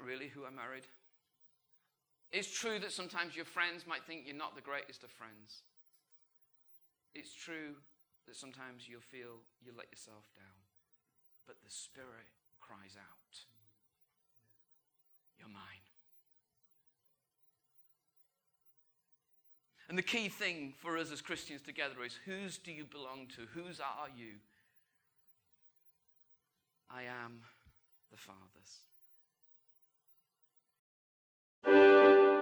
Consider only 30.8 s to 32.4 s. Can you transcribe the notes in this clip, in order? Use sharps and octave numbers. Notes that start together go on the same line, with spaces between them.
D4 G4 B4